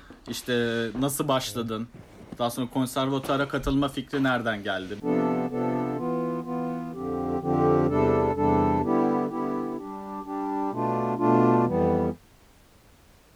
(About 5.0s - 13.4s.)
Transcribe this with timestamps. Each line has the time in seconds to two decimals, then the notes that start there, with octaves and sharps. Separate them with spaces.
5.02 C3 F3 B3 D4 A4
5.50 C3 F3 B3 D4 A4
5.97 E3 B3 F4
6.44 E3 B3 F4
6.92 F2 D3 F3 C4 G4
7.39 F2 D3 F3 C4 G4
7.86 E2 C3 G3 D4 A4
8.34 E2 C3 G3 D4 A4
8.81 D3 G3 B3 E4 G4
9.28 D3 G3 B3 E4 G4
9.76 G3 D4 G4
10.24 G3 D4 G4
10.70 B2 A3 D4 F4
11.18 B2 A3 D4 F4
11.66 F2 E3 G3 B3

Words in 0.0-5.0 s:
İşte nasıl başladın? Daha sonra konservatuara katılma fikri nereden geldi?